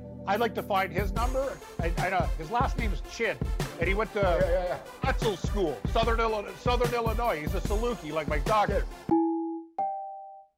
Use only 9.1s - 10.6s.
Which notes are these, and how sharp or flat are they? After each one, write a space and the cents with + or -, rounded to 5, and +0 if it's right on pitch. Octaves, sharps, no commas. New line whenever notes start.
E4 +0 G#5 +0
D#5 -30 G5 -5